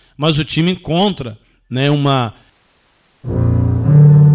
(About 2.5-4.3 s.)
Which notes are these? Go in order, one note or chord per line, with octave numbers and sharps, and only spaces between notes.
A#1 F2
F#2 D3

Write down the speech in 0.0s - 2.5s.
mas o time encontra né, uma,